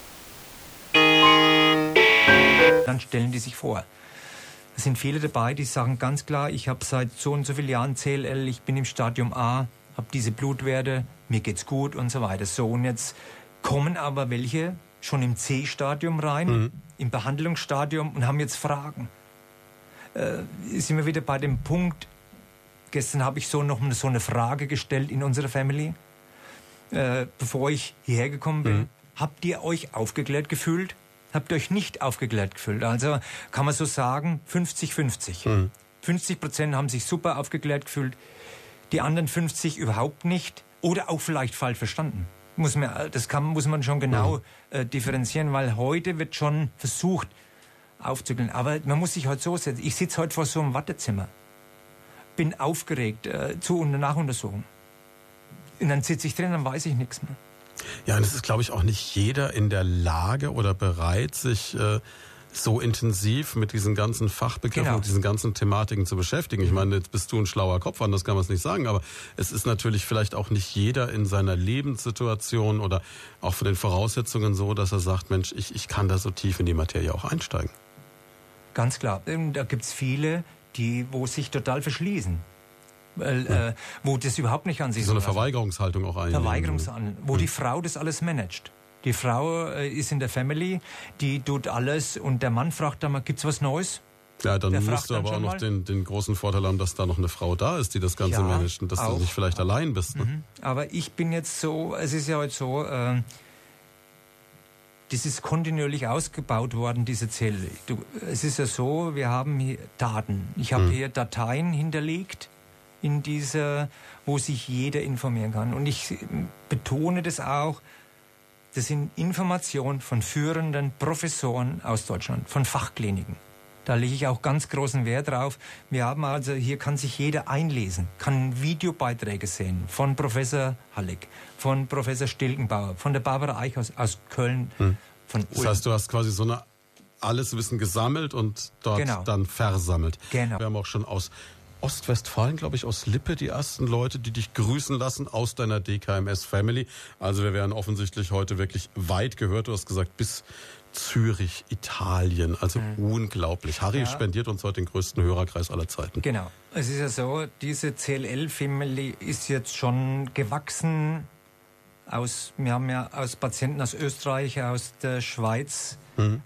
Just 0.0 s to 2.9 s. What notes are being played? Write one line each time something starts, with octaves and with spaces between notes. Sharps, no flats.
D#3 G#4
C6 C#7
C#4 E4 A4
D2 C#3 G6
D#3 B4